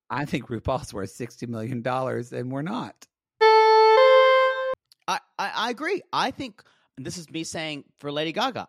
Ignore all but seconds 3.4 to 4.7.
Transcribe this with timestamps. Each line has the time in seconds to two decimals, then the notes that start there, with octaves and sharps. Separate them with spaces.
3.41 A4
3.97 C5